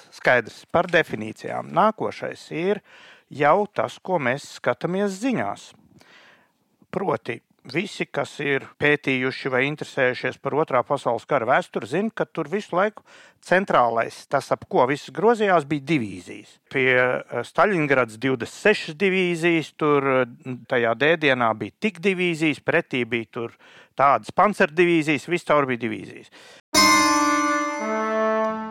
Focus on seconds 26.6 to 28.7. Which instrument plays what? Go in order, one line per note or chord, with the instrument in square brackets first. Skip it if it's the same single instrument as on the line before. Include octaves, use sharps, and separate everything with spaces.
[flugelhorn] D4 [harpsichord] D#4 C6
[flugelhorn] A3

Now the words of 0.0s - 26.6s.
skaidrs par definīcijām. Nākošais ir jau tas, ko mēs skatāmies ziņās. Proti, visi, kas ir pētījuši vai interesējušies par otrā pasaules kara vēsturi, zina, ka tur visu laiku centrālais, tas ap ko viss grozījās, bija divīzijas. Pie eh, Staļingrads 26 divīzijas, tur tajā dēdienā bija tik divīzijas, pretī bija tādas pancerdivīzijas, viscaur bija divīzijas.